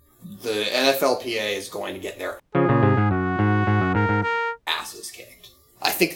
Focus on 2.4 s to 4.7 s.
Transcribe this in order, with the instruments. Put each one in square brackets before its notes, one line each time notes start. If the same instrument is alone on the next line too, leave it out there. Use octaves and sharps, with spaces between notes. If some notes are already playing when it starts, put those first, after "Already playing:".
[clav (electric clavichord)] C#3 F3 [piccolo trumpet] G#4
[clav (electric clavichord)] A#2 C#3
G#2 C3
G#2
[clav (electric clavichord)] F#2 [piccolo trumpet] F#4
[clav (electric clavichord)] G#2
G#2
F#2
[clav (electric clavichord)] G#2 [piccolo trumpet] A#4
[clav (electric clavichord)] G#2
[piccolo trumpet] A#4